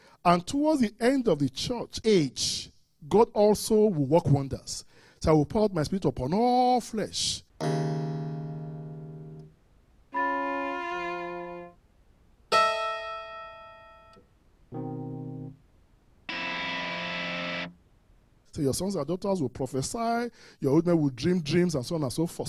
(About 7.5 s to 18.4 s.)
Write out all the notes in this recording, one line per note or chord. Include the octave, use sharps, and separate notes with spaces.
D#2 C#3
C#4 F4 B5 A6
F3
A4 D#5 E5
B2 D#3 C4
F2 E4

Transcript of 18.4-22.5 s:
So your sons and daughters will prophesy, your old men will dream dreams, and so on and so forth.